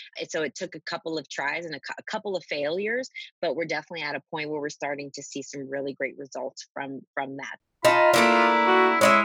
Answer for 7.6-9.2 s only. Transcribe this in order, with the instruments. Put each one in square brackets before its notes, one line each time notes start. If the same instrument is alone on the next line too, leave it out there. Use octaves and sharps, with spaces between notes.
[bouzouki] D#4 A5 [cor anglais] F4 [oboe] B5
[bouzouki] A3 A#3 D4 [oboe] E4
[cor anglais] F#4
[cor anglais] G#3 [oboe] E4 [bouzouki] C#5 D5 E5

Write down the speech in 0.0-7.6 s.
And so it took a couple of tries and a, a couple of failures, but we're definitely at a point where we're starting to see some really great results from from that.